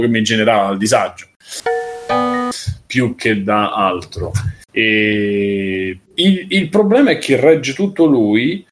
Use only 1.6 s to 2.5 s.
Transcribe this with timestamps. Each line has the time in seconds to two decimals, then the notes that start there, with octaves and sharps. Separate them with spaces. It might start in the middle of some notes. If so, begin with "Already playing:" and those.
1.66 A#4 F#5 A6
2.09 B3 D5 G5 G#5
2.34 A#6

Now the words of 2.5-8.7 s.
più che da altro. E il, il problema è che regge tutto lui.